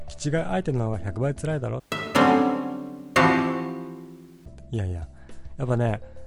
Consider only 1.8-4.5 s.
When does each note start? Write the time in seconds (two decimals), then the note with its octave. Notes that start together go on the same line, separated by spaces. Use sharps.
1.92 E5
2.15 D3 F#3 G3 C4 C#4
3.16 E3 F3 C4 F#4 G4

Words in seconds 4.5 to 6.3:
って。いやいや。やっぱね